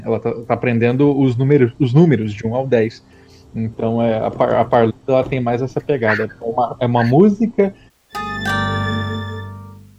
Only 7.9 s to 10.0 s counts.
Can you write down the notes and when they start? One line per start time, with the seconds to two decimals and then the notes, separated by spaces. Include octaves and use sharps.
8.15 G1 A3 G#4 A6
8.45 A#4 D5 G5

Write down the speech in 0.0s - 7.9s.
Ela está tá aprendendo os números, os números de 1 ao 10. Então é, a, ela tem mais essa pegada. É uma, é uma música